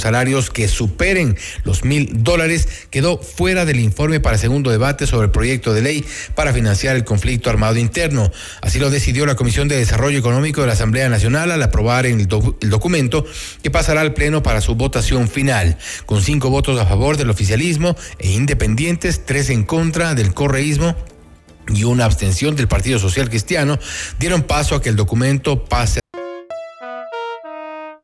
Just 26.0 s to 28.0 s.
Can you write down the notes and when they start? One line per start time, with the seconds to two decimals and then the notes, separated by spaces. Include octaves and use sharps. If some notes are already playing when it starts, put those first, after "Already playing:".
26.14 F4 C#5
26.50 E5
26.81 B3
27.12 A#4
27.45 D#4